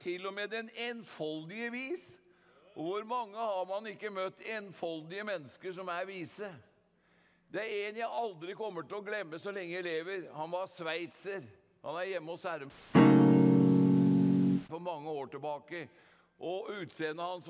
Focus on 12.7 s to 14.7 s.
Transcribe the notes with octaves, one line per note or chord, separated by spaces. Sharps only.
A#2 C#3 F#3 A3 A#3 D#4